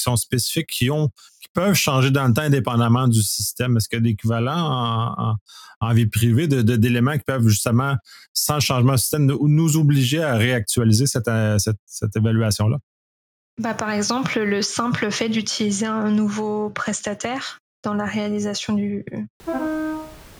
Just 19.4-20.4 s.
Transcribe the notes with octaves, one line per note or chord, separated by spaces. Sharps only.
E4
C4
D#4